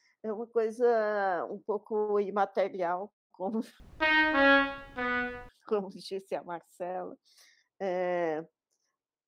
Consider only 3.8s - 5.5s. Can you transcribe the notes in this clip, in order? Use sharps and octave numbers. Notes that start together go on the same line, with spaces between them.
D#4
C#4
B3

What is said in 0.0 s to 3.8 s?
é uma coisa um pouco imaterial, como,